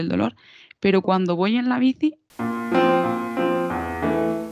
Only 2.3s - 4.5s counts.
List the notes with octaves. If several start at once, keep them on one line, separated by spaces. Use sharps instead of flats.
A#2
F3 C4
A#2
F3 C4
E2
E3 A3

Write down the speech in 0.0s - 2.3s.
el dolor, pero cuando voy en la bici